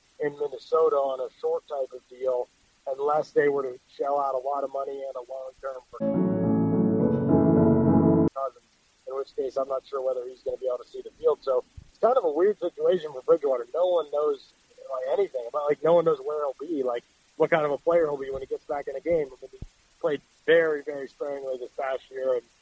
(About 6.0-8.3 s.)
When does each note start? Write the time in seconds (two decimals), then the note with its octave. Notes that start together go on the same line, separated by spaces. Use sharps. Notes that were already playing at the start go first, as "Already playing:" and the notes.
Already playing: A1 C#5
6.14 A2 F#3
6.43 A1
6.72 A2 F#3
7.00 F#1 B4
7.28 F#2 E3 A3
7.56 F#1
7.84 F#2 E3 A3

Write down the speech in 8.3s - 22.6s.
Cousins. In which case, I'm not sure whether he's going to be able to see the field. So it's kind of a weird situation for Bridgewater. No one knows like, anything about like no one knows where he'll be, like what kind of a player he'll be when he gets back in a game. I mean, he played very, very sparingly this past year, and